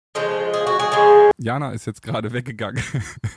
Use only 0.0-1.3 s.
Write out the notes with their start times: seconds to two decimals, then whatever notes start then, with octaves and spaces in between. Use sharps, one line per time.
0.15 C#3 F3 G#3 F4
0.54 G#4
0.67 F#4
0.80 G#4
0.92 C#3 F3 G#3